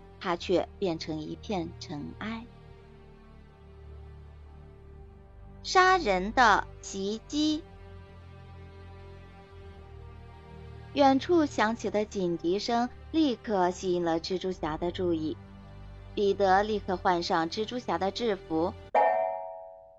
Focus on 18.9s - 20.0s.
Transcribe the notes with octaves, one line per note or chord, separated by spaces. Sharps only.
C#5 E5 F#5 G#5 A#5